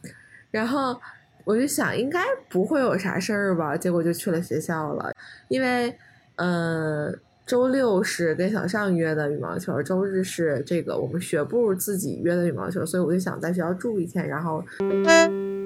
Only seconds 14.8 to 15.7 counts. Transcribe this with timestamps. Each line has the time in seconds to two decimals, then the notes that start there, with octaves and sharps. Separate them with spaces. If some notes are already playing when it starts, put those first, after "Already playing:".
Already playing: G3
14.90 G3
15.07 E4